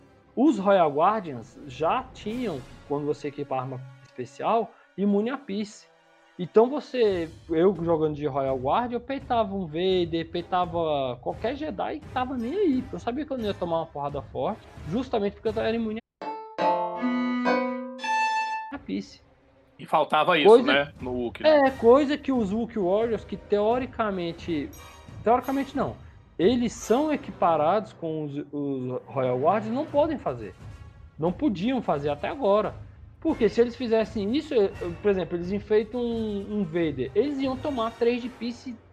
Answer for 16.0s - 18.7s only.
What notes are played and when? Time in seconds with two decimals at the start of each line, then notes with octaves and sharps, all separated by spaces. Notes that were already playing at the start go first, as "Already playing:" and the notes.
16.22 A4
16.58 F3 A3 D#5
16.96 B3
17.45 B4 C5 F#5
17.98 A5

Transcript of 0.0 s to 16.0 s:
Os Royal Guardians já tinham, quando você equipa arma especial, imune a Peace. Então você, eu jogando de Royal Guard, eu peitava um Vader, peitava qualquer Jedi que tava nem aí. Eu sabia que eu não ia tomar uma porrada forte, justamente porque eu era imune